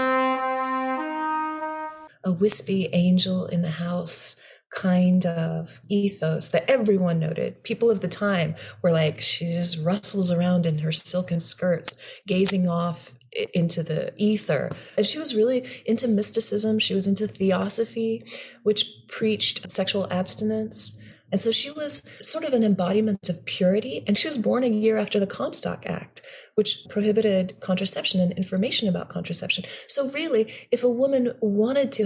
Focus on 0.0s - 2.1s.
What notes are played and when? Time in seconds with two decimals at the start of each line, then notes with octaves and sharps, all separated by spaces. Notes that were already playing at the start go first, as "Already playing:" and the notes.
Already playing: C4
0.35 C4
0.97 D#4
1.59 D#4